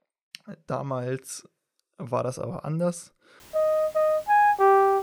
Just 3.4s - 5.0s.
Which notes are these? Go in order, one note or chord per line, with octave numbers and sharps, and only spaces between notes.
D#5
D#5
G#5
G4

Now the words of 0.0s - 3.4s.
Damals war das aber anders.